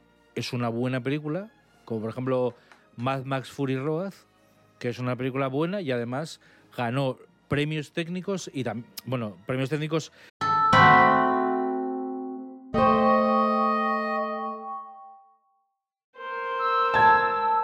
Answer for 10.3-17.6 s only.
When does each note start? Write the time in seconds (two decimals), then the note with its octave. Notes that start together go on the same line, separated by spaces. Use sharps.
10.41 A4
10.73 A3 C4 F#4 G5 B5
12.74 A3 C5 D#5 G5 C#6
16.17 A#4 C5
16.59 E6
16.94 A5 G#6